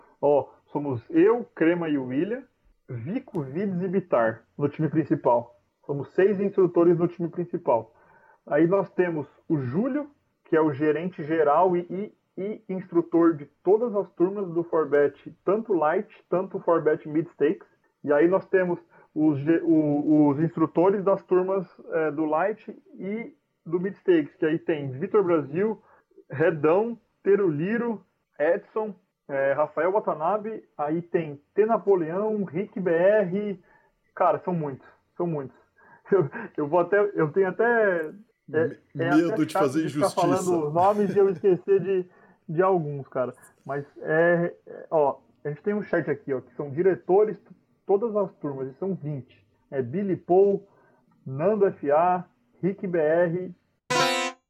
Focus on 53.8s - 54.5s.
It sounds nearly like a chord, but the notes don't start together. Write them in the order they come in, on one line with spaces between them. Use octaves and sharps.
B3 F4 C4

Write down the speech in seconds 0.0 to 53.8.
Ó, somos eu, Crema e o William, Vico, Vides e Bitar no time principal. Somos seis instrutores no time principal. Aí nós temos o Júlio, que é o gerente geral e, e, e instrutor de todas as turmas do Forbet, tanto Light, tanto Forbet Mid Stakes. E aí nós temos os, o, os instrutores das turmas é, do Light e do Mid Stakes, que aí tem Vitor Brasil, Redão, Teruliro, Edson, é, Rafael Watanabe, aí tem T Napoleão, Rick BR, cara, são muitos, são muitos. Eu, eu vou até, eu tenho até é, é Medo de fazer injustiça. falando os nomes e eu esquecer de, de alguns, cara. Mas é, é, Ó, a gente tem um chat aqui, ó, que são diretores, todas as turmas, e são 20. É Billy Paul, Nando FA, Rick BR,